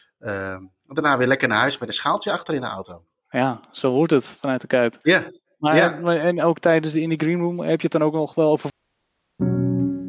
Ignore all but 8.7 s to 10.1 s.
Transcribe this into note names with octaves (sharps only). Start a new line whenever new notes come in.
E2 B2 F#3 C#4